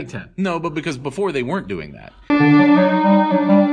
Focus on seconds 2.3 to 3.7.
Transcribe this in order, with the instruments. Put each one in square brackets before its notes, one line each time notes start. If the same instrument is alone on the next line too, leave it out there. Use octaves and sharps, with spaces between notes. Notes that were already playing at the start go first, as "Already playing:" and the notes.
Already playing: [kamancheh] D4
[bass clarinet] D3
F#3
[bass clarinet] F#3 [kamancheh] D#4
[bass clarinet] G3
[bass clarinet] F#3 [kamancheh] D4
[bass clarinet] G3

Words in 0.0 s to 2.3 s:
Big Ten. No, but because before they weren't doing that.